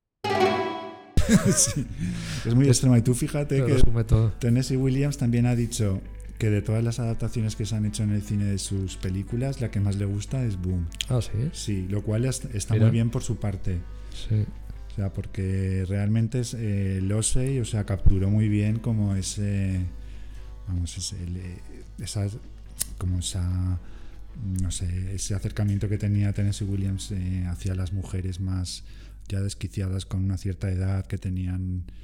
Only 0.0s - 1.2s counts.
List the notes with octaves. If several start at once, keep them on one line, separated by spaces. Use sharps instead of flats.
G#4
G4
E4
F#4
E4